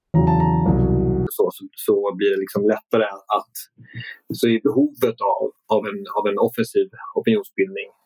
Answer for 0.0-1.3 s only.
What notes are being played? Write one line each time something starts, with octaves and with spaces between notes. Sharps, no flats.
E2 C#3 F#3 A#5
A5
A#5
C2 B2 F#3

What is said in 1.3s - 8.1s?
och så, så, så blir det liksom lättare att... Så är behovet av, av, en, av en offensiv opinionsbildning